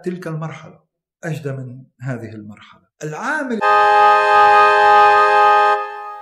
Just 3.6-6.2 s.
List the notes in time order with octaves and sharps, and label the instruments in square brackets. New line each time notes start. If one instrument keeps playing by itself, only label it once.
[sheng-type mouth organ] G#4 C5 D#5 G#5 A5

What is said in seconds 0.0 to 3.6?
تلك المرحلة أجدى من هذه المرحلة؟ العامل